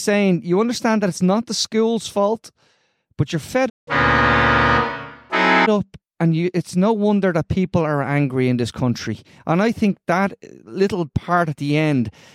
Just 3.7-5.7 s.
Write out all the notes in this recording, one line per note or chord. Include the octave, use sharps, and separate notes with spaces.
D2 A#2 A#3 B3 C#4
F#3 C4 D#4 E4 G#4 A4